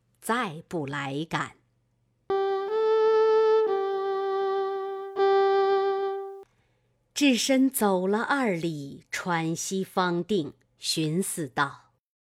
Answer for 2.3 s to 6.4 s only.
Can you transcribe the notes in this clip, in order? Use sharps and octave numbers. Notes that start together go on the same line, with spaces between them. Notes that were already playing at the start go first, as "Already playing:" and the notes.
Already playing: G4
A4
G4
G4